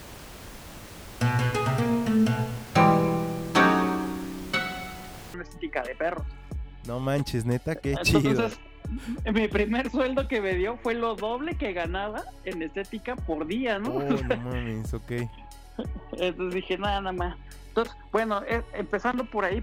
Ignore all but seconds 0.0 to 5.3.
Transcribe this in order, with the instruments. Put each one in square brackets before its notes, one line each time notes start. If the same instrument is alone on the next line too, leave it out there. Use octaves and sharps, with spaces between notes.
[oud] B2
B2
G#4
C3
A#3
A3
B2
[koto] B2 E3 G3 G#3
F#3 A3 C#4 D#4 F#4 G4
E5 F#5